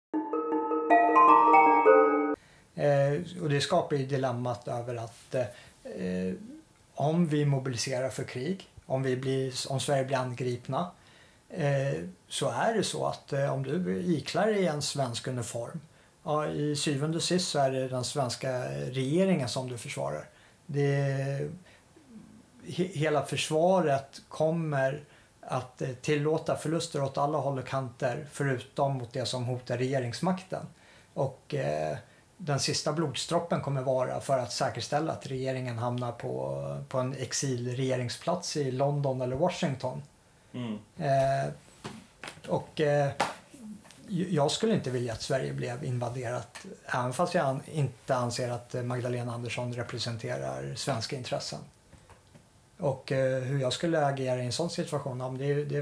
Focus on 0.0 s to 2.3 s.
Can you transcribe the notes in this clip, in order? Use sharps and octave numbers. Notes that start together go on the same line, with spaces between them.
D#4
A#4
D#4
A#4
D#4 F5 A5
A#4
A5 C6
D#4 A#5 D6
A#4
G5 A#5
D4
A4 C5
D4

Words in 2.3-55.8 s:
Eh, och det skapar ju dilemmat över att eh, om vi mobiliserar för krig, om, vi blir, om Sverige blir angripna, Eh, så är det så att eh, om du iklär dig en svensk uniform, ja, i syvende och sist så är det den svenska regeringen som du försvarar. Det, he, hela försvaret kommer att eh, tillåta förluster åt alla håll och kanter förutom mot det som hotar regeringsmakten. Och eh, den sista blodsdroppen kommer vara för att säkerställa att regeringen hamnar på, på en exilregeringsplats i London eller Washington. Mm. Eh, och eh, jag skulle inte vilja att Sverige blev invaderat även fast jag inte anser att Magdalena Andersson representerar svenska intressen. Och eh, hur jag skulle agera i en sån situation, ja, det, är, det är